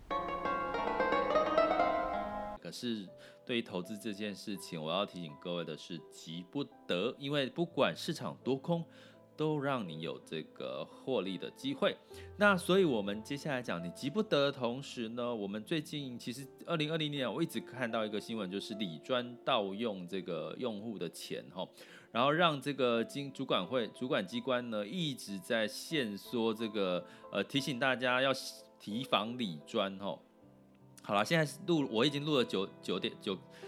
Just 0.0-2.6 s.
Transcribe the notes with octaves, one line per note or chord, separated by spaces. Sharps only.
F3 C#5
C#5
C#4 C5
A3 A#4
B4
C5
E3 C#5
D5
D#5
D#4 D#5
E5
F#5
C4 F5
G#3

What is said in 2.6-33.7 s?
可是对于投资这件事情，我要提醒各位的是，急不得，因为不管市场多空。都让你有这个获利的机会。那所以，我们接下来讲，你急不得的同时呢，我们最近其实二零二零年，我一直看到一个新闻，就是李专盗用这个用户的钱哈，然后让这个经主管会主管机关呢一直在限缩这个呃提醒大家要提防李专哈。好了，现在录我已经录了九九点九